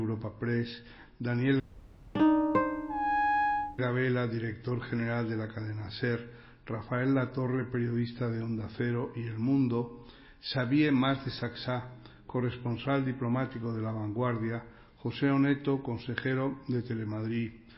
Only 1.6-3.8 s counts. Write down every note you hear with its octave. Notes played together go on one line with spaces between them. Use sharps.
D4 D#4
C5
G#5